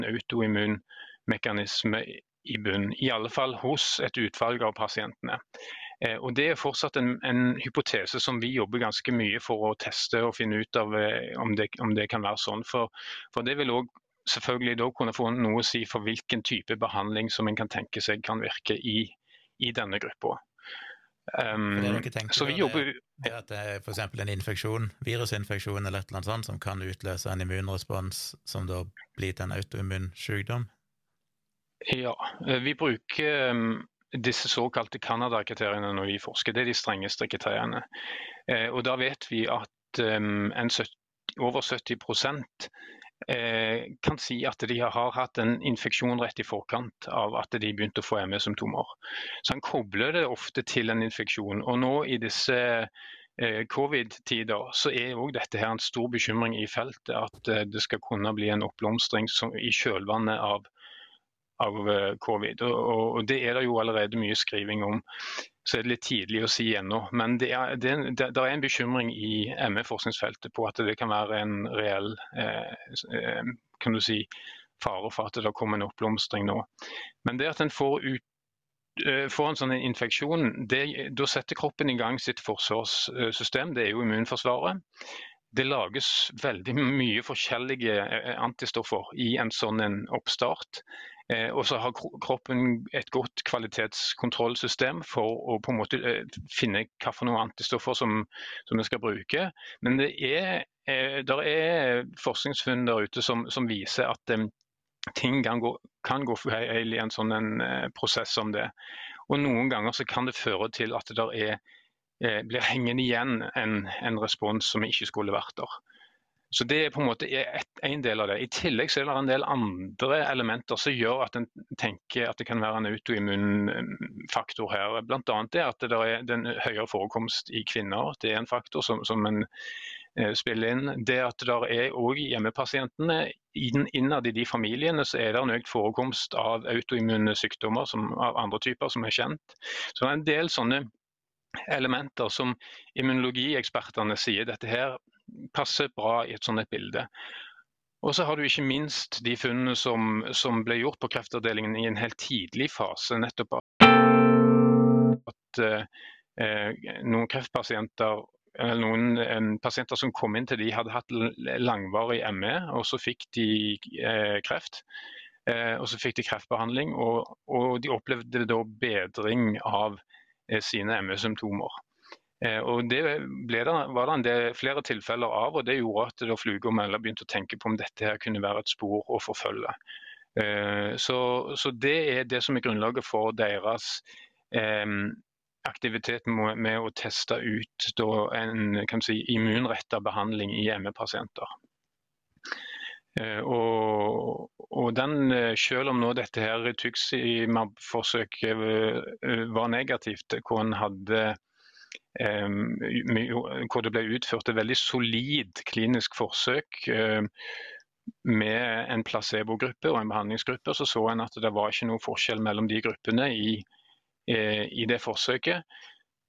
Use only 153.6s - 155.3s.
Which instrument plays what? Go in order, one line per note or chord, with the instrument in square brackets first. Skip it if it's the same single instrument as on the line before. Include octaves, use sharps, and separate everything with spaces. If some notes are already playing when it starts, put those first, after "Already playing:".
[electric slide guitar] C3 A#3 A4 G5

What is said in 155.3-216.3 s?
at eh, noen kreftpasienter eller noen eh, pasienter som kom inn til de hadde hatt langvarig ME, og så fikk de eh, kreft. Eh, og så fikk de kreftbehandling, og, og de opplevde da bedring av eh, sine ME-symptomer. Eh, og Det ble det, var det en del, flere tilfeller av, og det gjorde at da Fluge begynte å tenke på om dette her kunne være et spor å forfølge. Så, så det er det som er grunnlaget for deres aktivitet med å teste ut en si, immunretta behandling i ME-pasienter. Eh, og, og, den, eh, Selv om nå dette her Tuximab-forsøket eh, var negativt, hvor, hadde, hvor det ble utført et veldig solid klinisk forsøk med en placebo-gruppe og en behandlingsgruppe, så så en at det var ikke noe forskjell mellom de gruppene i, i det forsøket.